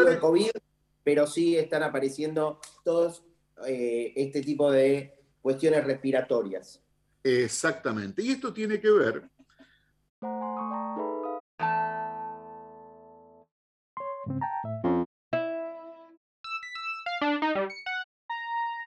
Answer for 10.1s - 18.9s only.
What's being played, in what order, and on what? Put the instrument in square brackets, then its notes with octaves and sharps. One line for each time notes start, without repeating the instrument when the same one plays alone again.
[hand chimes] A3 C5 F#5 A#5
G#5 C6
A3 C#6 D#6
D5 G5 A5 A#5
D#4 G#4 A4 B4 E5 B5
F5 D#6
[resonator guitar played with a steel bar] E2 A3 A5
[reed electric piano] C#5 C6
G#2 C#3 C4
G5 A5 A#5
A2 E5
[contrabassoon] F2 [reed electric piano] C4 C#4
[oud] E4
[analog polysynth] E6
B6
E6
F5
D4
D#4
G3
C#7
F#5
[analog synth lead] A#5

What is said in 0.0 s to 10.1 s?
de COVID, pero sí están apareciendo todos eh, este tipo de cuestiones respiratorias. Exactamente. Y esto tiene que ver